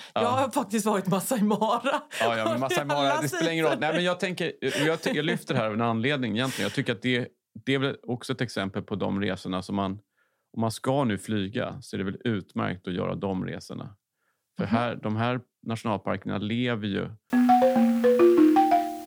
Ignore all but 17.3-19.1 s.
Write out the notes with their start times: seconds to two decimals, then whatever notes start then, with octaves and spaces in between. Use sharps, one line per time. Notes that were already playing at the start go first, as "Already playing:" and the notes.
17.33 B3
17.49 F#5
17.62 C5
17.76 A#3
18.04 B4
18.19 F4
18.38 D#4
18.56 G5
18.71 F5